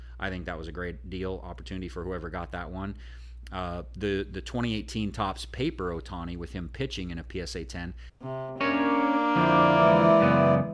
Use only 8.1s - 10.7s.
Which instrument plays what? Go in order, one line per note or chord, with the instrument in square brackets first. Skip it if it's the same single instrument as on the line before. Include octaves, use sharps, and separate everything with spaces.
[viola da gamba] C3
[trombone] A#3 [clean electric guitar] C#4 A#4 C#5 [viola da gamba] D4
[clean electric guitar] F2 D3 F3 [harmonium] E4 D5
[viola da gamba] E3 G#3
[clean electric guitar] F#2 C#3 B3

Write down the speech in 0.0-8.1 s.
I think that was a great deal opportunity for whoever got that one. Uh, the the 2018 Topps paper Ohtani with him pitching in a PSA 10